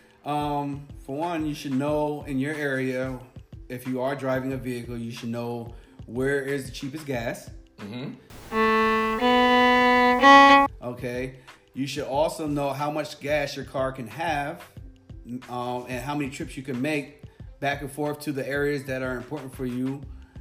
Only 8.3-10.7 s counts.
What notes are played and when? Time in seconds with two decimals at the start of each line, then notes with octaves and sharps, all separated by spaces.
8.52 A3
9.20 B3
10.21 C#4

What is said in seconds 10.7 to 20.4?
Okay. You should also know how much gas your car can have, um, and how many trips you can make back and forth to the areas that are important for you.